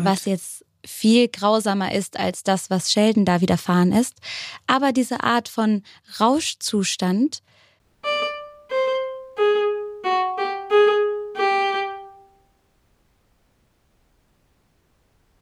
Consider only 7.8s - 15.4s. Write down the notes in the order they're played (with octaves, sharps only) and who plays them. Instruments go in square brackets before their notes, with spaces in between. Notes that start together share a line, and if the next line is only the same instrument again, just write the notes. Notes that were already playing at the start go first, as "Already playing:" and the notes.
[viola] D5
C5
G#4
F#4
G4
G#4
G4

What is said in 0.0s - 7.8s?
was jetzt viel grausamer ist als das, was Sheldon da widerfahren ist. Aber diese Art von Rauschzustand,